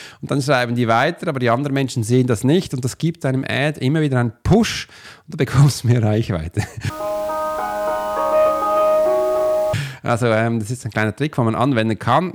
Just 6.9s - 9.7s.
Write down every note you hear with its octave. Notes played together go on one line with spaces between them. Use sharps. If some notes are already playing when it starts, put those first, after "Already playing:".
Already playing: D#4 F#5
G#3
D#4
G#3 F#5
D#4 F#5
D#4 C#5
D#5
D#4 C#5
G#4
G#3 G#4
D#4 F#4
G#3 G#4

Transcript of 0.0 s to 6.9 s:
Und dann schreiben die weiter, aber die anderen Menschen sehen das nicht und das gibt deinem Ad immer wieder einen Push und du bekommst mehr Reichweite.